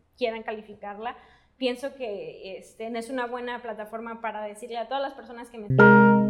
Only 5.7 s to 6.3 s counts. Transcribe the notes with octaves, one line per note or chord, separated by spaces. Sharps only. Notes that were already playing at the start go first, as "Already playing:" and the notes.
Already playing: C3
G#3 A#4